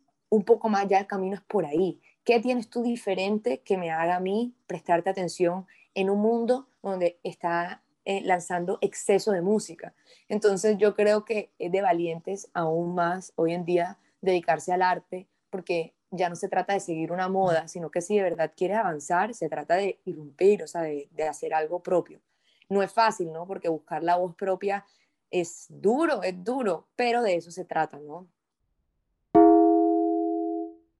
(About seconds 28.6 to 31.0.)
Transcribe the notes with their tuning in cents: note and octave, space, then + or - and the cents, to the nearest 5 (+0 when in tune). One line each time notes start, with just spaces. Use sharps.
E4 +0 G#4 +0 F5 +0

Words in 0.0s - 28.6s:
un poco más ya el camino es por ahí. ¿Qué tienes tú diferente que me haga a mí prestarte atención en un mundo donde está eh, lanzando exceso de música. Entonces yo creo que es de valientes aún más hoy en día dedicarse al arte, porque ya no se trata de seguir una moda, sino que si de verdad quieres avanzar, se trata de irrumpir, o sea, de, hacer algo propio. No es fácil, ¿no? Porque buscar la voz propia es duro, es duro, pero de eso se trata, ¿no?